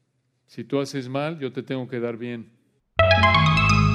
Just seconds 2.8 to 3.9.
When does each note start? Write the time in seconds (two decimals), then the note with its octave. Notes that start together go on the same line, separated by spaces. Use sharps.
2.99 F#2 E5
3.11 G#5
3.17 A3
3.23 C6
3.35 D#3 C#6
3.46 D#6
3.52 G#1 E6
3.69 G#3 D#6